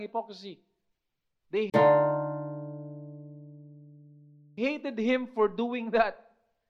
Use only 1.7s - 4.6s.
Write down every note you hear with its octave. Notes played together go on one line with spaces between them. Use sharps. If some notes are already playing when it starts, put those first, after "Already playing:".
D3 D#4 F4